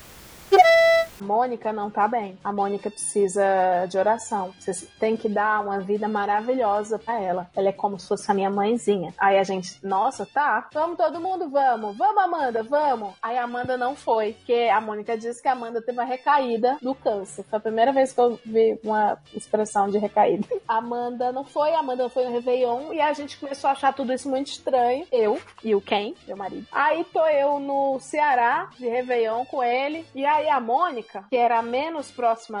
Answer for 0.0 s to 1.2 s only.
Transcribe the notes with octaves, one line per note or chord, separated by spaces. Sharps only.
G4
F#5
E5